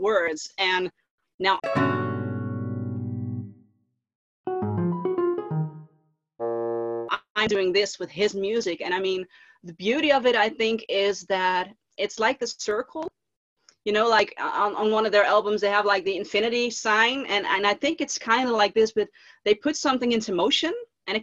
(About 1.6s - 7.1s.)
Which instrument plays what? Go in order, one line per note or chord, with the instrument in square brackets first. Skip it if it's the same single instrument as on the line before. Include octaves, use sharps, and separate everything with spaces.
[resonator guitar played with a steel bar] C#5 E5
[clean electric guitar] G#2 B2 G3 [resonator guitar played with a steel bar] D3 C#4 F#4
[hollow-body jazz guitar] F#4
G#2
F3
B5
F#4
F4
G#4
D#3
[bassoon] A#2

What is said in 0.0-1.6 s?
words and now